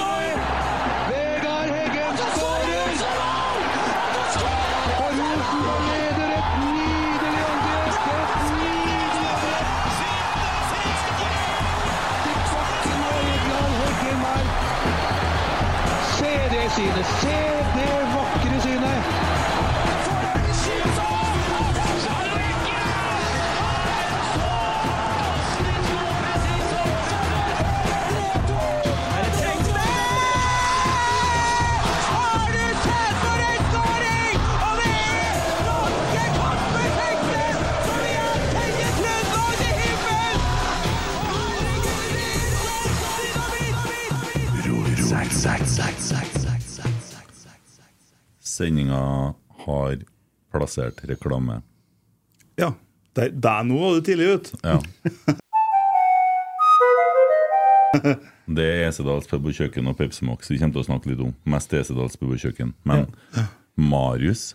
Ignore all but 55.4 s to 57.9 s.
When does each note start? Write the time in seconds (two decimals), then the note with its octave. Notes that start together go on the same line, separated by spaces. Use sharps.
55.53 A5
55.72 G5
55.93 F#5
56.59 D#6
56.81 B4
56.97 F5
57.14 C5
57.29 D#5
57.51 G5